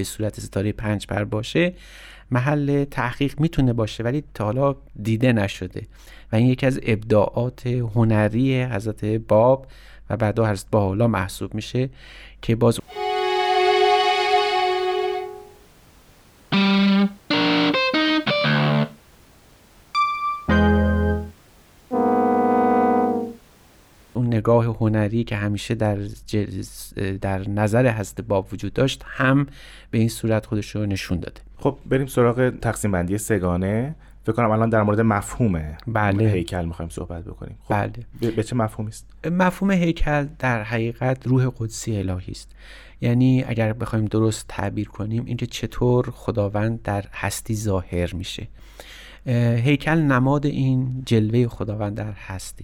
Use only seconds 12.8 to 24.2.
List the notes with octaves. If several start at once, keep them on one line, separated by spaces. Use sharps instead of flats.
F#4 G#4 F#5
G3
D4 A#4
C5
D#4
C#2 D5
D2
D6
E2 G#3 C5 G6
G#2 A#3 B3